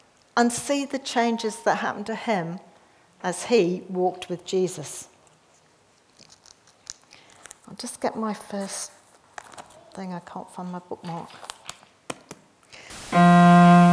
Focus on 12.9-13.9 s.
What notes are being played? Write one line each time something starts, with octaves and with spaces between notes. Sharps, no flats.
F3